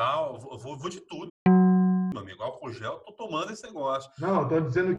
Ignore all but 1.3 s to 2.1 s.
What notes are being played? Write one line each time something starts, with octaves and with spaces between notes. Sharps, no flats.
F#3